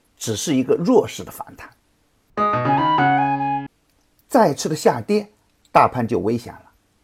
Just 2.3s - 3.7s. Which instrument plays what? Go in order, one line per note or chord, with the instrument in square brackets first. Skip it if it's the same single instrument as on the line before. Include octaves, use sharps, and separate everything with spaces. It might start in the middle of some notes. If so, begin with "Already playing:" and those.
[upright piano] G#3 [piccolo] D#6
[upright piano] B2
[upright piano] C#3 [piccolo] G#5
[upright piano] D#3 [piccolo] B5
[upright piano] C#3 [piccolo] F#5
[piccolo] G#5
G#5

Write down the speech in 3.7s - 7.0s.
再次的下跌，大盘就危险了。